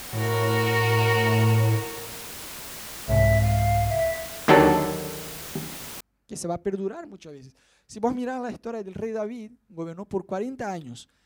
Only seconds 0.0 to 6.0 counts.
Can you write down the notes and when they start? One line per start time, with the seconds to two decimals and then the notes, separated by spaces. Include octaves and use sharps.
0.13 A2 F#4 A#4
3.08 C2 G#2 C3 E5
3.42 F5
3.90 E5
4.48 D#2 D3 D#3 F#3 D4 A4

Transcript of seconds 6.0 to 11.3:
que se va a perdurar muchas veces. Si vos mirás la historia del rey David, gobernó por 40 años,